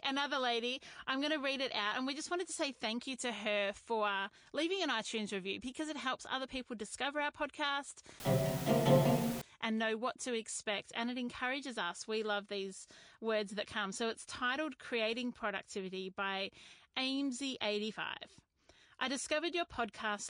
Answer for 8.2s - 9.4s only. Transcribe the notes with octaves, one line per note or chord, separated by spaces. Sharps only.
C3 F#3
A#5
F3 A3 A#3 A#4
C3 F3 F#3 C4 A4
A#3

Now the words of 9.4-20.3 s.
and know what to expect. And it encourages us. We love these words that come. So it's titled Creating Productivity by Amesy85. I discovered your podcast